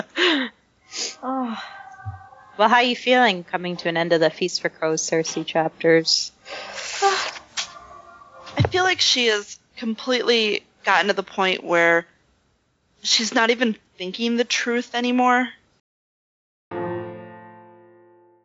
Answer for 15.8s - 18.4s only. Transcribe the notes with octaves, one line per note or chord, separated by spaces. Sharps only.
A2 F3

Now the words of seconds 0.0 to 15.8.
oh, well, how are you feeling coming to an end of the Feast for Crows Cersei chapters? I feel like she has completely gotten to the point where she's not even thinking the truth anymore.